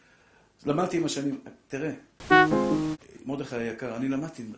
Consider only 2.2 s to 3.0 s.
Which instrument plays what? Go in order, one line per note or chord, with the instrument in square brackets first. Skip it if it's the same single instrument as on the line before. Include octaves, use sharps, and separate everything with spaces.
[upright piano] D#3 [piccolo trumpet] F#4
[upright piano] G#3 C4 F4
D#3